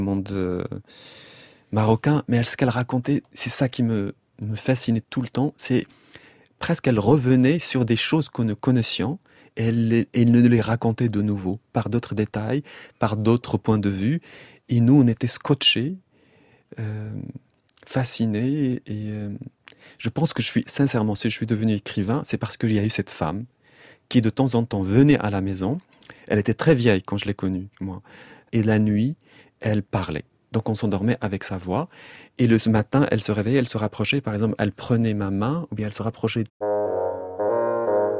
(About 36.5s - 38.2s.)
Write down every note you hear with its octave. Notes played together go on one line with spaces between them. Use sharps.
G#2
F#2
G#2
A#2
G#2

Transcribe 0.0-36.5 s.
monde... Euh, marocain, mais ce qu'elle racontait, c'est ça qui me, me fascinait tout le temps, c'est presque elle revenait sur des choses que nous connaissions et elle, elle nous les racontait de nouveau, par d'autres détails, par d'autres points de vue, et nous, on était scotchés, euh, fascinés, et euh, je pense que je suis, sincèrement, si je suis devenu écrivain, c'est parce qu'il y a eu cette femme qui de temps en temps venait à la maison, elle était très vieille quand je l'ai connue, moi, et la nuit, elle parlait. Donc on s'endormait avec sa voix. Et le matin, elle se réveillait, elle se rapprochait. Par exemple, elle prenait ma main, ou bien elle se rapprochait